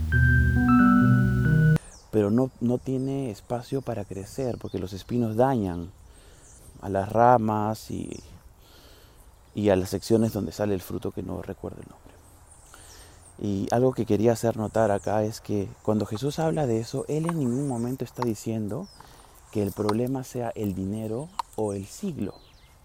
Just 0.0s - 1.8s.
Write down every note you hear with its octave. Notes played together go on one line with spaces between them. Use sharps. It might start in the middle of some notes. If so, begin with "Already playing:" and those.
Already playing: D#2
B2 G6
C2
B3
E6
G3 F#6
B2
C2
D#3 F#6